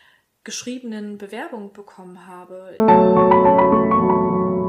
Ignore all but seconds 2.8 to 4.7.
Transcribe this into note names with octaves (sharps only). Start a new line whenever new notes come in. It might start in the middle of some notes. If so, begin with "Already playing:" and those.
Already playing: A3
F#3 A5
F#3 C#6
B5
C#4 A5
B5
A3 C#6
C#6
F#3
B5
F#3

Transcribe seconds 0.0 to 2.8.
geschriebenen Bewerbung bekommen habe.